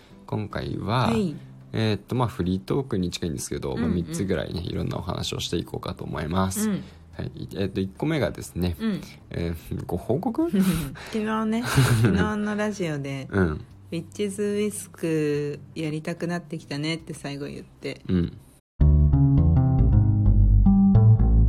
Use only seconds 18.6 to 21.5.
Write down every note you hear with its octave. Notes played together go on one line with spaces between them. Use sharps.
D2
C#3
E2
C3
A1
G#2
G1
G3
A2
A1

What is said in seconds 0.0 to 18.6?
今回は、はい。えーっとまあフリートークに近いんですけど、まあ、うんうん。3つぐらいねいろんなお話をしていこうかと思います、うん はい。えーっと1個目がですね、うん。えー ご報告？昨日ね昨日のラジオでうん「ウィッチズ・ウィスクやりたくなってきたね」って最後言ってうん。